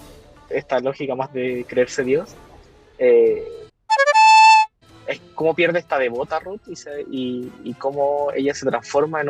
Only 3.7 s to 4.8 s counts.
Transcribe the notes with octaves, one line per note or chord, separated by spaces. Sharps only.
A5
C#5
D5
A5